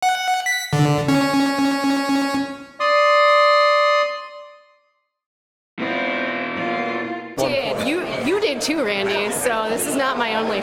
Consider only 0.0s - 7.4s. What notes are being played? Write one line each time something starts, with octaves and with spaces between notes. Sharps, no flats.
F#5
B6
D3
C#4
D5 C6 D#6
B2 C4 E4 F4
A#3 F4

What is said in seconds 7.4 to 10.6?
one did. point. You you did too, Randy. So this is not my only